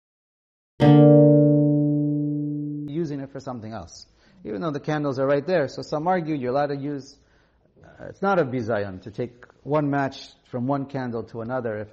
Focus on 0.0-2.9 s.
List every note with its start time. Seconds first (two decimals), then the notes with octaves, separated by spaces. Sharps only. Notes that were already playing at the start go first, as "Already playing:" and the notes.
0.80 D3 A#3